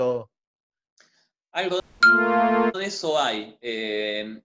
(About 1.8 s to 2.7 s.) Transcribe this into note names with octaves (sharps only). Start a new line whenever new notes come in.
A3 A#3 F4 F6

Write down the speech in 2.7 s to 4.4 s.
de eso hay. Eh,